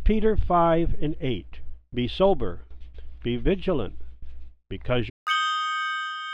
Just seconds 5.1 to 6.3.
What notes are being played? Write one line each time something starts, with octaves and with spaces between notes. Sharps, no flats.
D#6 G6 C#7 F#7 G7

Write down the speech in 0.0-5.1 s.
Peter 5 and 8 Be sober, be vigilant, because